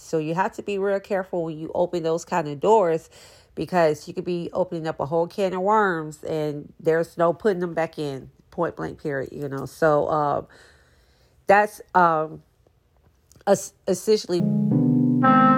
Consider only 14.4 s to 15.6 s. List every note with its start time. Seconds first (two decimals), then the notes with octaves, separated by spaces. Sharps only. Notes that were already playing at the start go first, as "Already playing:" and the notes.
Already playing: D3 F3 G#3
14.71 C3 D#3 B3 D4
15.23 D#3 G#3 B3 C4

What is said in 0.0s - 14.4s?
So you have to be real careful when you open those kind of doors because you could be opening up a whole can of worms and there's no putting them back in point blank period, you know. So um, that's um, essentially